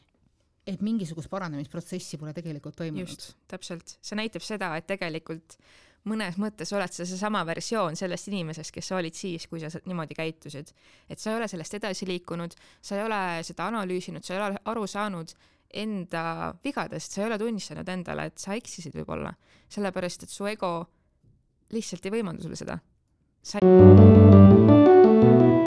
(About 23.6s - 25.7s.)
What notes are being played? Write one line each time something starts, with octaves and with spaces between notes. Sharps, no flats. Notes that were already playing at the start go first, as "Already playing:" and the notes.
F#3
G2
A3
G2
G3
A2
D4
F#4
A3
B2
E4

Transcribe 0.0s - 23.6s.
et mingisugust paranemisprotsessi pole tegelikult toimunud. just, täpselt, see näitab seda, et tegelikult mõnes mõttes oled sa seesama versioon sellest inimesest, kes sa olid siis, kui sa niimoodi käitusid. et sa ei ole sellest edasi liikunud, sa ei ole seda analüüsinud, sa ei ole aru saanud enda vigadest, sa ei ole tunnistanud endale, et sa eksisid võib-olla. sellepärast, et su ego lihtsalt ei võimalda sulle seda. sa